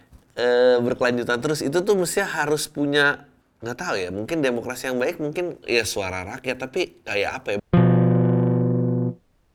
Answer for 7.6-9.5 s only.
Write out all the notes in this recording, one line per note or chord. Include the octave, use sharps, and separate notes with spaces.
B2 F3